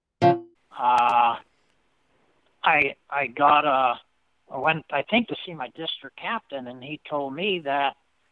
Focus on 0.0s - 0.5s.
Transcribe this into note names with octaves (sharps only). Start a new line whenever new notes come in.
C#3 F3